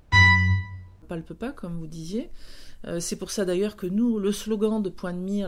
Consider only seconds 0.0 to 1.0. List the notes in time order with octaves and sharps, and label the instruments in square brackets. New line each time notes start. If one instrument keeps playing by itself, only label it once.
[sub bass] F#2 [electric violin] B5